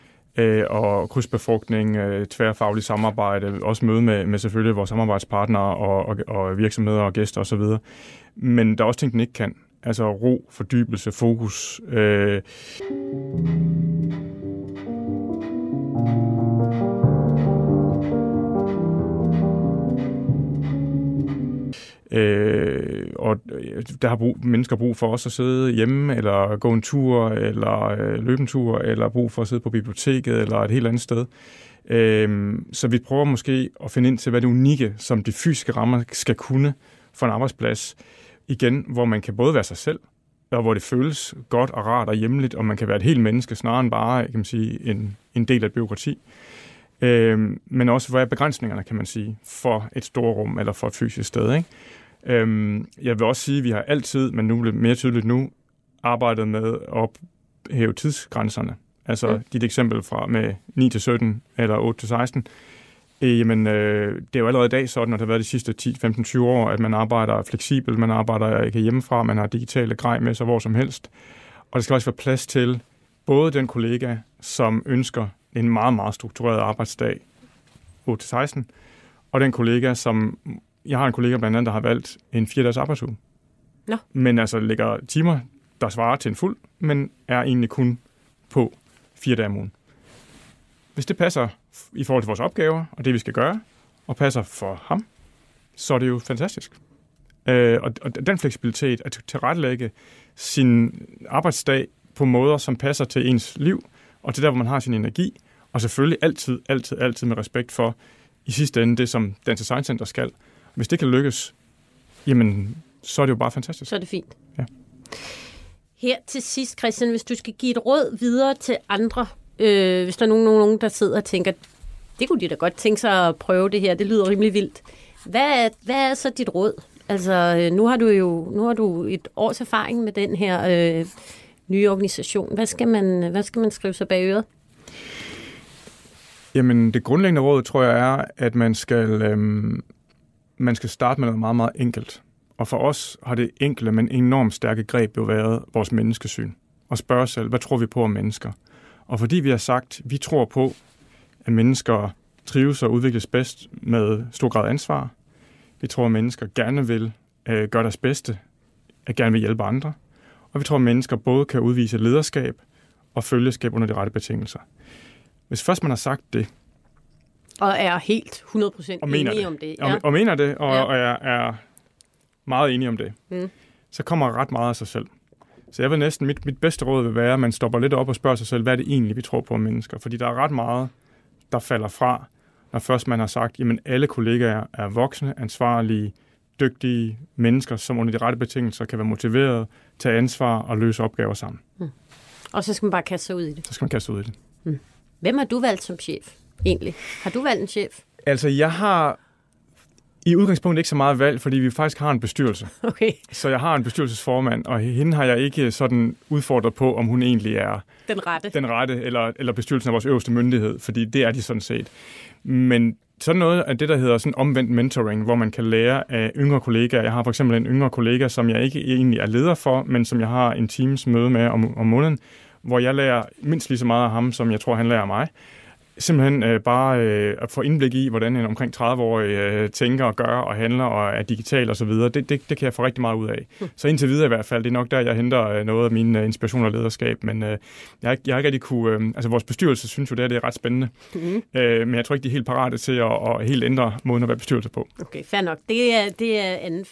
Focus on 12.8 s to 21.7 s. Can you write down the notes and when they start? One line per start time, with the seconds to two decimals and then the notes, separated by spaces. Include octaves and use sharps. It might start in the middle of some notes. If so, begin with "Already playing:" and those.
Already playing: G4
12.90 C#4
13.12 C#3
13.33 E2
13.56 G3
13.77 E2
13.99 G2
14.20 G3
14.42 G2
14.63 D4
14.86 A#3
15.07 G2
15.29 E4
15.51 B3
15.72 C#3
15.95 A#2
16.16 E4
16.38 A#2
16.59 A#3
16.81 G3
17.03 D2
17.24 A#3
17.46 G3
17.68 G2
17.90 G2
18.11 A#3
18.33 G2
18.55 G3
18.76 E3
18.99 E2
19.20 A#3
19.42 G3
19.64 C#3
19.85 B3
20.07 G3
20.28 D2
20.51 C#3
20.72 C#4
20.93 C#3
21.16 G2
21.38 B3